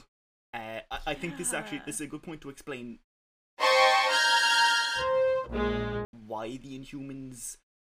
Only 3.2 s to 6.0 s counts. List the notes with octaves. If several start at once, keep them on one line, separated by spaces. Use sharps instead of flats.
C5 D#5 G5 A5 C6 C#6
A#5 F6 G6 G#6
C5
A#1 G#3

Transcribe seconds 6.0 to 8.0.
why the Inhumans